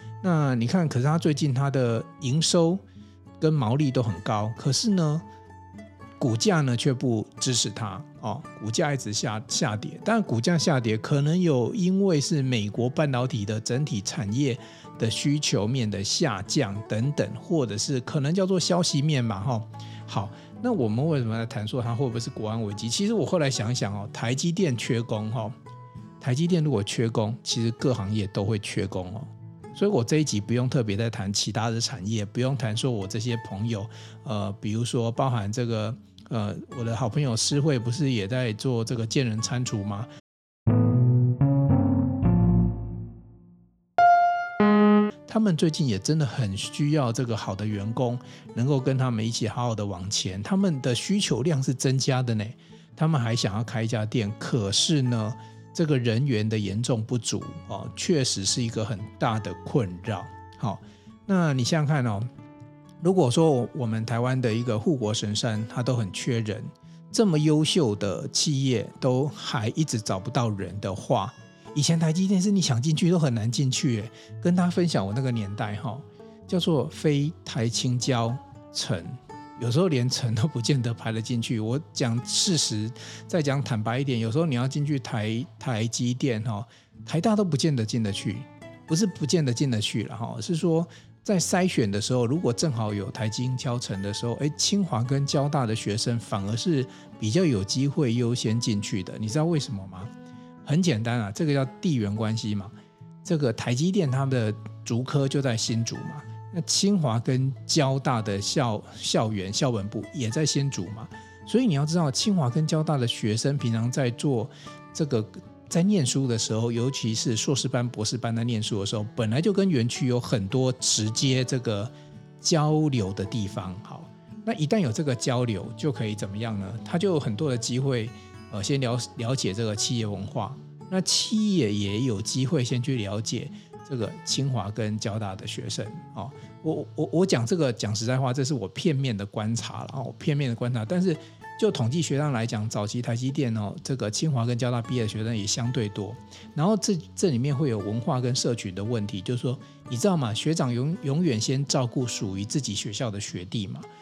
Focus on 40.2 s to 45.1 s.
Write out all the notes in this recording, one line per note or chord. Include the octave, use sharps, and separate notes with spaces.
A2 E3 A3 B3
B2
C#3 C#4
G2 A#3 C4 C#4
A1 A#2 F3
F5
G#3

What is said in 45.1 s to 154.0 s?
他们最近也真的很需要这个好的员工，能够跟他们一起好好的往前。他们的需求量是增加的呢，他们还想要开一家店，可是呢，这个人员的严重不足哦，确实是一个很大的困扰。好，那你想想看哦。如果说我们台湾的一个护国神山，它都很缺人，这么优秀的企业都还一直找不到人的话，以前台积电是你想进去都很难进去。跟大家分享我那个年代哈，叫做非台青交城，有时候连城都不见得排得进去。我讲事实，再讲坦白一点，有时候你要进去台台积电哈，台大都不见得进得去，不是不见得进得去了哈，是说。在筛选的时候，如果正好有台清交成的时候，哎，清华跟交大的学生反而是比较有机会优先进去的。你知道为什么吗？很简单啊，这个叫地缘关系嘛。这个台积电他们的竹科就在新竹嘛，那清华跟交大的校校园校本部也在新竹嘛。所以你要知道，清华跟交大的学生平常在做这个。在念书的时候，尤其是硕士班、博士班在念书的时候，本来就跟园区有很多直接这个交流的地方。好，那一旦有这个交流，就可以怎么样呢？他就有很多的机会，呃，先了了解这个企业文化。那企业也有机会先去了解这个清华跟交大的学生。哦，我我我讲这个讲实在话，这是我片面的观察了哦，片面的观察，但是。就统计学上来讲，早期台积电哦，这个清华跟交大毕业的学生也相对多。然后这这里面会有文化跟社群的问题，就是说，你知道吗？学长永永远先照顾属于自己学校的学弟嘛。